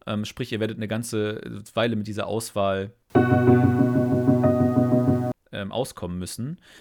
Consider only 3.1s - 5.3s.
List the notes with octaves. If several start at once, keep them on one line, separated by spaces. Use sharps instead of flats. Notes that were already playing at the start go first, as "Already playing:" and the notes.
B2 F#4
B2
B2
B2
B2
B2
B2
B2
B2 D#5
B2
B2
B2
B2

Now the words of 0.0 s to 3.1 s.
Ähm, sprich, ihr werdet eine ganze Weile mit dieser Auswahl